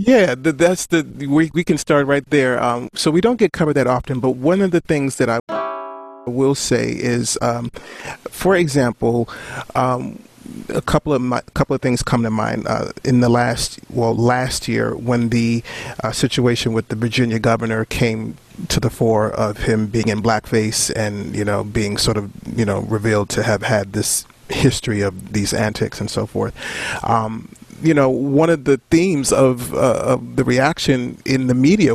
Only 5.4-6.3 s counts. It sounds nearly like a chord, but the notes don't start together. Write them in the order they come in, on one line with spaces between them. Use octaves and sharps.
E4 C#4 G4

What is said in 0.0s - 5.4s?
Yeah, the, that's the we we can start right there. Um, so we don't get covered that often, but one of the things that I